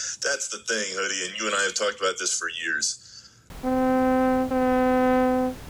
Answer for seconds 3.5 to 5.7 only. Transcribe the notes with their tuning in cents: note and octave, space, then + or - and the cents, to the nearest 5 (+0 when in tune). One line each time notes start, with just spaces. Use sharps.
C4 -25
C4 -45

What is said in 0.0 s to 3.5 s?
that's the thing, Hoodie, and you and I have talked about this for years.